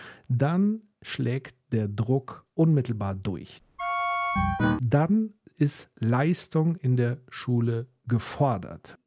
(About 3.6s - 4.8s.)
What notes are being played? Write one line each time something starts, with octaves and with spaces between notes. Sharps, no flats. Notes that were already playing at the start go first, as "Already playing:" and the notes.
F5 C#6
B1 F2 G3 G5
D#2 A#2 G3 D#4 B4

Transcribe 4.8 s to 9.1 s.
Dann ist Leistung in der Schule gefordert.